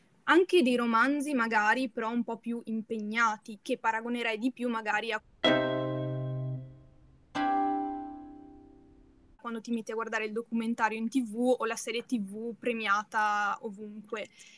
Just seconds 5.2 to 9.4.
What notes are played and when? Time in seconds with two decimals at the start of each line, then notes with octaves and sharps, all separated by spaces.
5.44 C3 D#4 C5 E5
7.35 C4 D4 E4 G4 G#5 B5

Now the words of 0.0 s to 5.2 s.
anche dei romanzi magari però un po' più impegnati, che paragonerei di più magari a